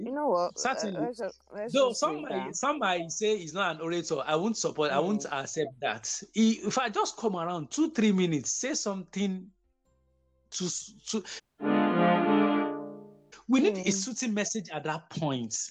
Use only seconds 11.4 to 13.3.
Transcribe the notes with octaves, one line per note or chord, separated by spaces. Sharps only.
D3 G#3 B3 D4 F4
F3 G#3 D4
D3 G#3 D4